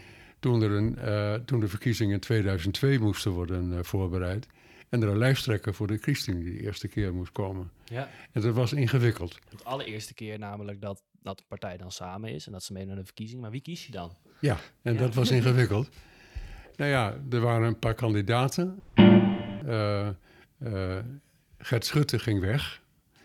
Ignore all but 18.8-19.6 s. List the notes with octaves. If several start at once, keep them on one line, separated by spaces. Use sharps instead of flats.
A2 G3 D4 F4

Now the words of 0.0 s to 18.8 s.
toen, er een, uh, toen de verkiezingen in 2002 moesten worden voorbereid. En er een lijsttrekker voor de ChristenUnie die de eerste keer moest komen. Ja. En dat was ingewikkeld. De allereerste keer namelijk dat, dat de partij dan samen is en dat ze mee naar de verkiezing. Maar wie kies je dan? Ja, en dat was ingewikkeld. Nou ja, er waren een paar kandidaten.